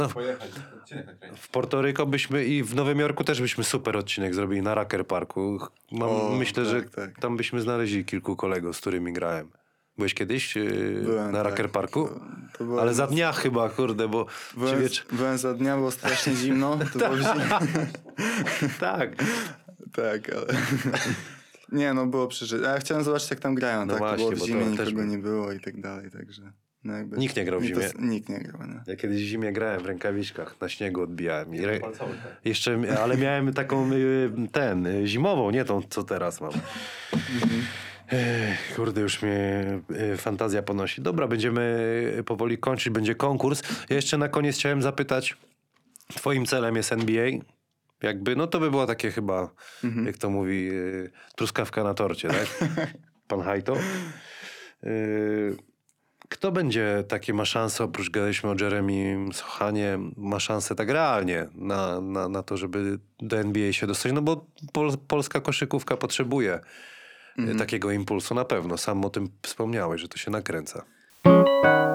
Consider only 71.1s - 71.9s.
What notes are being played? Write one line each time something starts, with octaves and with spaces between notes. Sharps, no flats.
F3 G#3 C#4
B5
D#3 C#5 F#5